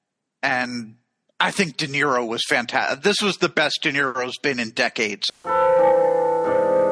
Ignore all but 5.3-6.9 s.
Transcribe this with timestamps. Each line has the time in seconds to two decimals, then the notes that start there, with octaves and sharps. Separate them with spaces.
5.44 F3 A4 B4
5.76 E3 D4
6.44 G#2 C3 D5